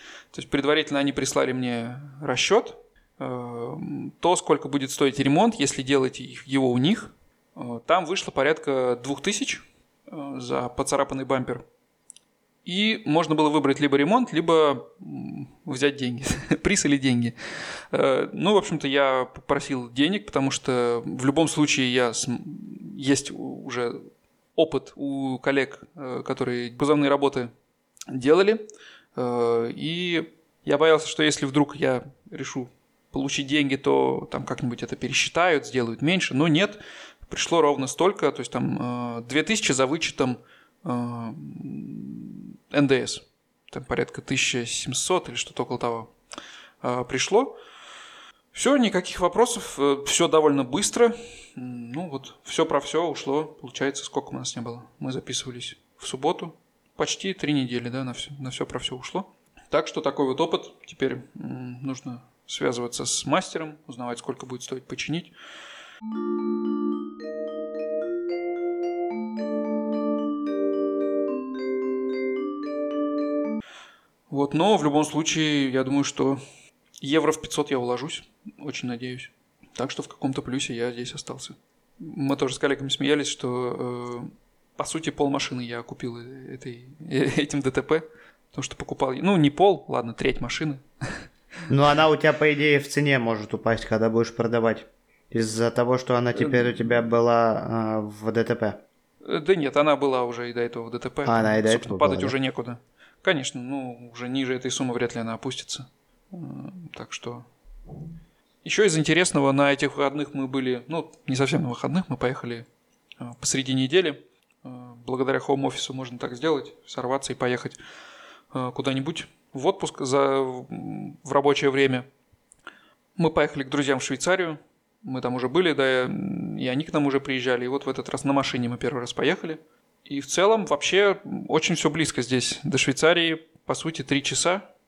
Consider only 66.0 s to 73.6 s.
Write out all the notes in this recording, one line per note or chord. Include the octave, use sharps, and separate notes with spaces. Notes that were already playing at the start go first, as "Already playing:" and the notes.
Already playing: A3
D4 F4
A3
D4 F4
D#4
A#4 D#5
D#4
A#4 D#5
F4
C5 F5
F4
C5 F5
A3
D4 A4 D5
A3
D4 A4 D5
D4
G4 A#4 D5
D4
G4 A#4 D5
C4
G4 C5
C4
G4 C5
D4
A4 D5
D4
A4 D5
A3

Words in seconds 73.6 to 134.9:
Вот, но в любом случае, я думаю, что евро в 500 я уложусь, очень надеюсь. Так что в каком-то плюсе я здесь остался. Мы тоже с коллегами смеялись, что э, по сути пол машины я купил этой, этим ДТП, потому что покупал, ну не пол, ладно, треть машины. Ну она у тебя по идее в цене может упасть, когда будешь продавать. Из-за того, что она теперь у тебя была э, в ДТП. Э, да нет, она была уже и до этого в ДТП. А, она и до этого Падать была, уже да? некуда. Конечно, ну, уже ниже этой суммы вряд ли она опустится. Э, так что еще из интересного, на этих выходных мы были, ну, не совсем на выходных, мы поехали э, посреди недели. Э, благодаря хоум-офису можно так сделать, сорваться и поехать э, куда-нибудь в отпуск за, в рабочее время. Мы поехали к друзьям в Швейцарию, мы там уже были, да, и они к нам уже приезжали, и вот в этот раз на машине мы первый раз поехали. И в целом вообще очень все близко здесь, до Швейцарии, по сути, три часа,